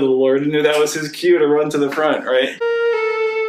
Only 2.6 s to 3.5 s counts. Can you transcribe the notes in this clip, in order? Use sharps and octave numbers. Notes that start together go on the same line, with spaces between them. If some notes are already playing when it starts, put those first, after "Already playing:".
Already playing: A#4
A4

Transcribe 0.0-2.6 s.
the Lord and knew that was his cue to run to the front, right?